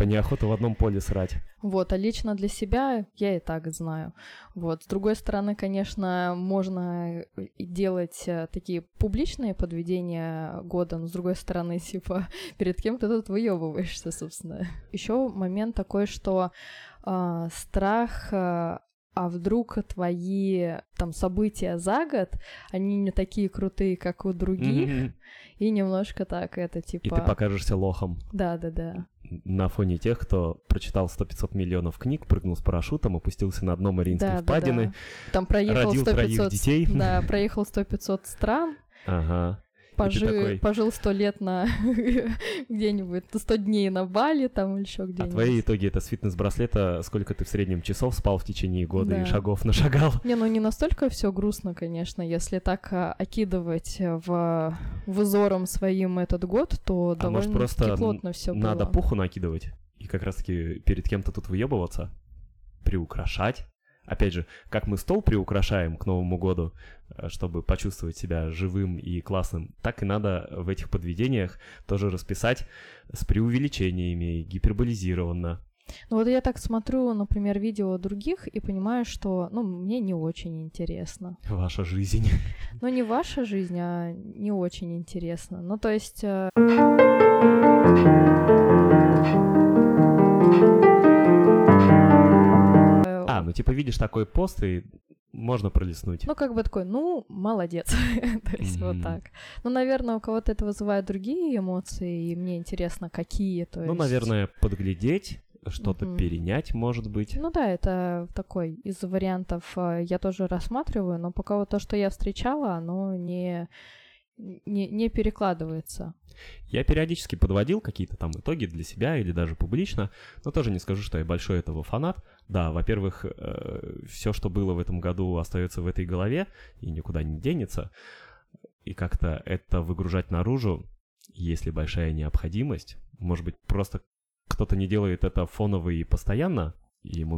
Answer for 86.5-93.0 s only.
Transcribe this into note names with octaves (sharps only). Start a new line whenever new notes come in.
A#3
D4
C5
A4
A#3
D4
F2
D#3
D#4
A3
F2
D#3
D#3
G3
D#4
A#3
D#3
G3
F3
A3
G4
D#4
F3
A3
G2
D#3
D4
G3
G2
D#3